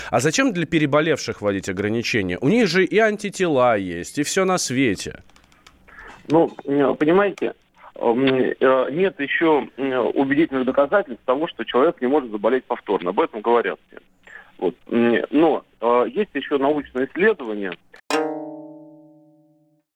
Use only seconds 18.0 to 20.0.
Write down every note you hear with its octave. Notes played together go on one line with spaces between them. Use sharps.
D3 D#3